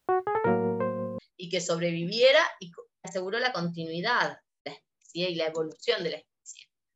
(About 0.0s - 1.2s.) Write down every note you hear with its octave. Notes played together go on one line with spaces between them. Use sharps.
F#4
G#4
A4
A2 F#3 A#3 A#4
C5